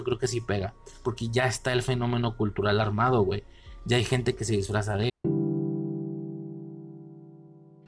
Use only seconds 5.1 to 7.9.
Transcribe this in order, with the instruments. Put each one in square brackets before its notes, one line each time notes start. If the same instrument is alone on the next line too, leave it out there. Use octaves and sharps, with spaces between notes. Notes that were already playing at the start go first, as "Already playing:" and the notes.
[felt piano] D3 E3 G3